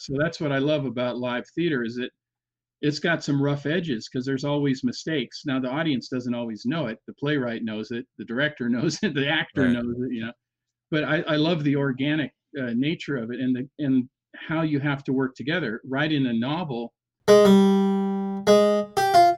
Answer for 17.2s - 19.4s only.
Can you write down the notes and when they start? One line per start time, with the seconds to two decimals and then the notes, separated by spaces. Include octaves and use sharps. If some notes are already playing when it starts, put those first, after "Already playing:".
17.28 G#3
17.45 G3
18.47 G#3
18.97 G4
19.14 F4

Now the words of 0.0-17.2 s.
so that's what I love about live theater is that it's got some rough edges because there's always mistakes. Now the audience doesn't always know it. The playwright knows it. The director knows it. The actor Right. knows it. You know, but I, I love the organic uh, nature of it and the and how you have to work together. Writing a novel